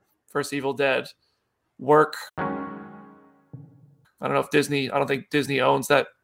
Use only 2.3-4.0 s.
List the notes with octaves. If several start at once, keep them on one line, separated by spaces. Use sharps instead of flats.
D#3 F#3 G#3 C#4